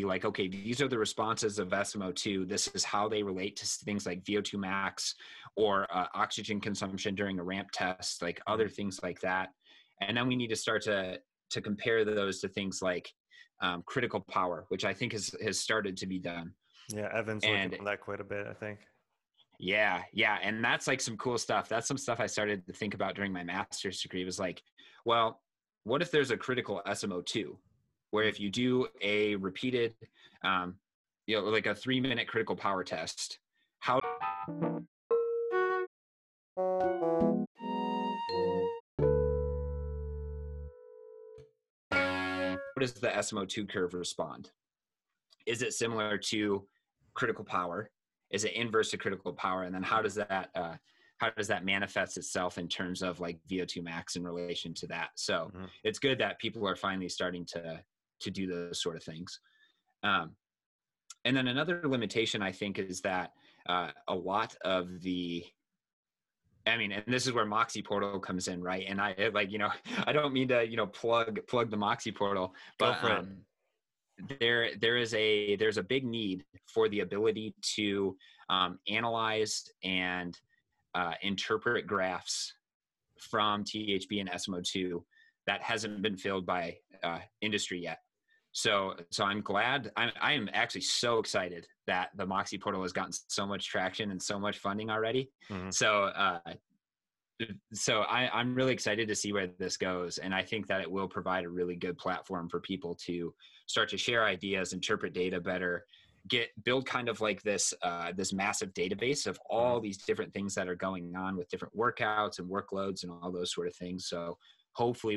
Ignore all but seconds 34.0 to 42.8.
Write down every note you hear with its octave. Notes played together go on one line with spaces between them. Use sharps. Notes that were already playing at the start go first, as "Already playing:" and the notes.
A#4 F#5 C#6 D6
G5 A5 B5 D#6 E6
E3 D4
E3 F3 A#3 D4
A#4
F#4
F#3
F4 F#5
E3
F3 G#3 B3
F#3 G#3 B3 A#5
F#2 F3 A#4
D2 A4 B4
F#2 C#4 C#5 F6 C#7